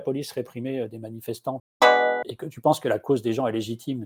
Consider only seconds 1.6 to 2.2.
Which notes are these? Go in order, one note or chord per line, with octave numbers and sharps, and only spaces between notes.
B2 G#3 B3 D4 B4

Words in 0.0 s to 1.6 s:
police réprimer euh, des manifestants